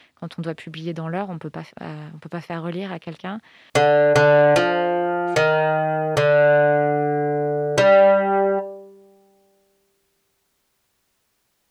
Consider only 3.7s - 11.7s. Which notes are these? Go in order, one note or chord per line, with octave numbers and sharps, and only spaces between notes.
D3
D3
F3
D#3
D3
G3